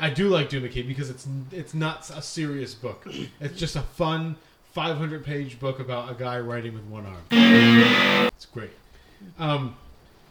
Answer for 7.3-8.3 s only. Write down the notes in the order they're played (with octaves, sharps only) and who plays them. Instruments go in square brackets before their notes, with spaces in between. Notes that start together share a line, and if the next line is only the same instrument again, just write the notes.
[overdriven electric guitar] A#3 C#4
A#2 A#3
B3 D4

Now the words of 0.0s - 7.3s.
I do like Duma Key because it's it's not a serious book. It's just a fun 500 page book about a guy writing with one arm.